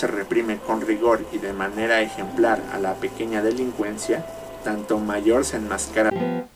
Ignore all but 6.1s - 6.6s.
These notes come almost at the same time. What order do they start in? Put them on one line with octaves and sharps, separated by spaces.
G4 F3 B3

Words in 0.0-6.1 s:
se reprime con rigor y de manera ejemplar a la pequeña delincuencia, tanto mayor se enmascara